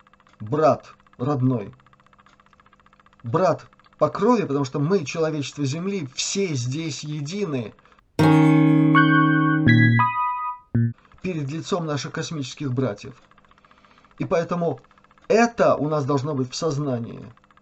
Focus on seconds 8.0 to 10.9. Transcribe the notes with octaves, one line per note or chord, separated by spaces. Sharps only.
D#3 C#4
C#6 F#6 G6
A#2 G#6 B6
B5 D#6
A#2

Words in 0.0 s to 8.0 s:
брат родной. Брат по крови, потому что мы, человечество Земли, все здесь едины